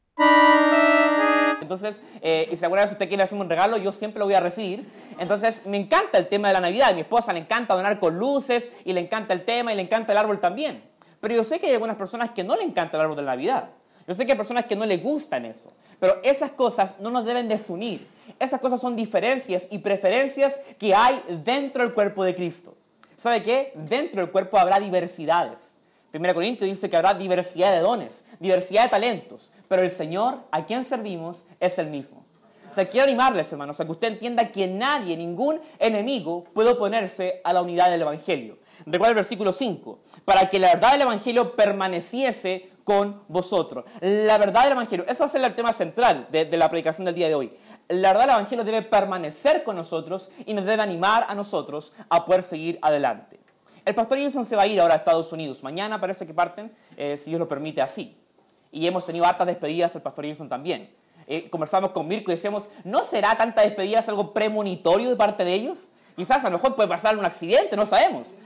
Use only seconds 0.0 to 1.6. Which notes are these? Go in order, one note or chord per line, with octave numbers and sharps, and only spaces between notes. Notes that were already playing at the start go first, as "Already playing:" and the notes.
D4 D#4 A#5 B5
E5
G#4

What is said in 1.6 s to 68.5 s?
Entonces, eh, y si alguna vez usted quiere hacerme un regalo, yo siempre lo voy a recibir. Entonces, me encanta el tema de la Navidad. A mi esposa le encanta donar con luces y le encanta el tema y le encanta el árbol también. Pero yo sé que hay algunas personas que no le encanta el árbol de Navidad. Yo sé que hay personas que no les gustan eso, pero esas cosas no nos deben desunir. Esas cosas son diferencias y preferencias que hay dentro del cuerpo de Cristo. ¿Sabe qué? Dentro del cuerpo habrá diversidades. 1 Corintios dice que habrá diversidad de dones, diversidad de talentos, pero el Señor a quien servimos es el mismo. O sea, quiero animarles, hermanos, a que usted entienda que nadie, ningún enemigo puede oponerse a la unidad del Evangelio. Recuerda el versículo 5, para que la verdad del Evangelio permaneciese con vosotros. La verdad del Evangelio, eso va a ser el tema central de, la predicación del día de hoy. La verdad del Evangelio debe permanecer con nosotros y nos debe animar a nosotros a poder seguir adelante. El pastor Jason se va a ir ahora a Estados Unidos. Mañana parece que parten, eh, si Dios lo permite así. Y hemos tenido hartas despedidas, el pastor Jason también. Eh, conversamos con Mirko y decíamos, ¿no será tanta despedidas algo premonitorio de parte de ellos? Quizás a lo mejor puede pasar un accidente, no sabemos.